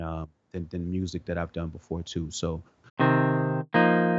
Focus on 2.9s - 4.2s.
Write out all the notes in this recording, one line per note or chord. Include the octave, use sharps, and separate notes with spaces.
C3 D#3 C4
F3 A#3 D#4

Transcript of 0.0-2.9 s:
uh, than than music that I've done before too. So